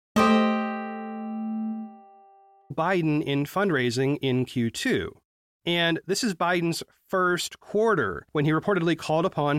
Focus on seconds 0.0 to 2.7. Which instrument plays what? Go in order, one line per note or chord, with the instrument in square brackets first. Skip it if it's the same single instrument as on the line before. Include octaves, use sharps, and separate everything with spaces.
[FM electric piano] A3 [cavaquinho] G4 C5 D#5